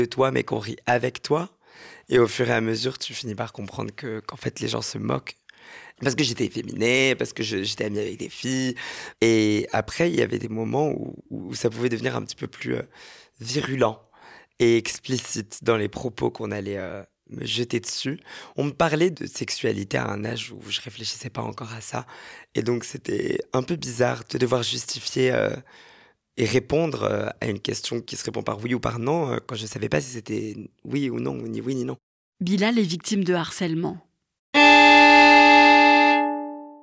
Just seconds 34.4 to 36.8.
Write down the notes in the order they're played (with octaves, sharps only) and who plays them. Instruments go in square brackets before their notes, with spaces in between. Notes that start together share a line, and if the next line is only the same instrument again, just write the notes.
[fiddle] D4 G#4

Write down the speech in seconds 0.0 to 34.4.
toi, mais qu'on rit avec toi. Et au fur et à mesure, tu finis par comprendre que qu'en fait les gens se moquent parce que j'étais efféminée, parce que j'étais amie avec des filles. Et après, il y avait des moments où, ça pouvait devenir un petit peu plus euh, virulent et explicite dans les propos qu'on allait euh, me jeter dessus. On me parlait de sexualité à un âge où je réfléchissais pas encore à ça. Et donc, c'était un peu bizarre de devoir justifier euh, et répondre à une question qui se répond par oui ou par non quand je savais pas si c'était oui ou non, ni oui ni non. Bilal est victime de harcèlement.